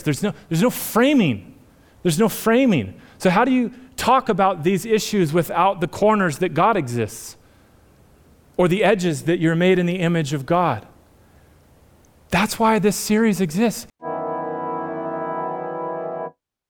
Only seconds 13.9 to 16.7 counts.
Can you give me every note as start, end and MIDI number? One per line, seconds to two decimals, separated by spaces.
14.02 16.26 42
14.02 16.26 51
14.02 16.26 52
14.02 16.26 59
14.02 16.26 64